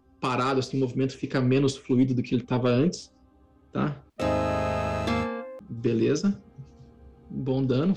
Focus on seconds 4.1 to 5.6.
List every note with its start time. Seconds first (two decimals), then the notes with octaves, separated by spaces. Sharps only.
4.20 D#2 G#2 A3 C4 D#4 G#4 D#5 E6
5.07 A#3 C5 G#5 A5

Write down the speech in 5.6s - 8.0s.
Beleza. Bom dano.